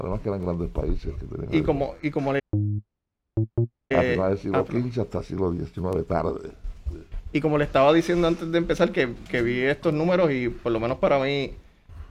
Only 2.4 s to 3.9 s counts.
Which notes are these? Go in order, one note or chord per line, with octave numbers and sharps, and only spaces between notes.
G#2
A2
A#2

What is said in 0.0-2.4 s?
Además que eran grandes países que tenían... Y como, y como le...